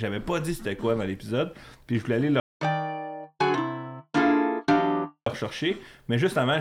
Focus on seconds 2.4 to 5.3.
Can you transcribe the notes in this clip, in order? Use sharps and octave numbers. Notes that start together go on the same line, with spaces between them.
D#3 D5 G5
D3 F#3 F#4 G#4 G#5
C3 E4
A#3 D4 E4 F4 G#4 A4
E2 F#3 D4 G4 D#5 F5